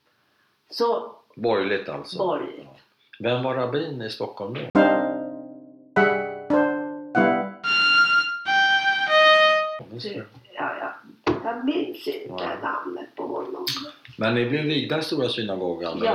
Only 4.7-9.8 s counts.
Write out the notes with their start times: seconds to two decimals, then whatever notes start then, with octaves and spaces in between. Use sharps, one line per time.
4.75 G3 C4 D4 D#4 C5 F5
5.96 G3 G#4 E5 F#5 B5
6.50 D4 C5
7.15 G3 B3 E4 F5 F#5
7.65 F6
8.47 G5
9.09 D#5